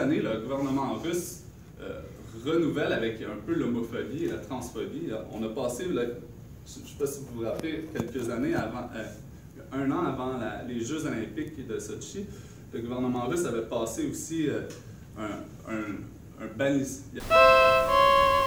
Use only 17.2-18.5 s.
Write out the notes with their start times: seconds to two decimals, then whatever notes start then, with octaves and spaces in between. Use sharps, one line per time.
17.32 C5 E5
17.88 C#5 C6